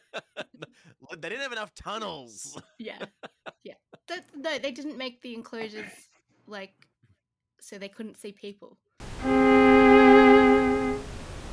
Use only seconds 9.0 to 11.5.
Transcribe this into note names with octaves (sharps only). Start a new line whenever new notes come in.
C4 G#4